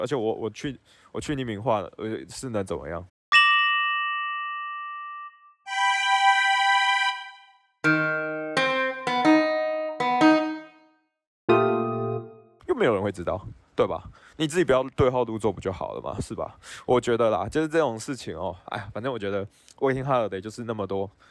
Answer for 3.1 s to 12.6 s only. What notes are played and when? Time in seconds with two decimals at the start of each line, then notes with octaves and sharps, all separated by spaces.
3.32 D6 A#6 E7 F#7
5.64 G5 B5
7.84 D#3
8.57 C4
9.07 B3
9.25 D#4
10.00 B3
10.21 D#4
11.49 A#2 A3 F4 G4 D#6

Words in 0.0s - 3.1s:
而且我我去我去匿名化了，呃，是能怎么样？